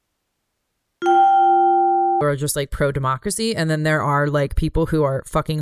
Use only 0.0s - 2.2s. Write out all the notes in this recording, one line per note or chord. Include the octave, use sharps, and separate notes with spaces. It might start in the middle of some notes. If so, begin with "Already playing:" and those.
F4 G5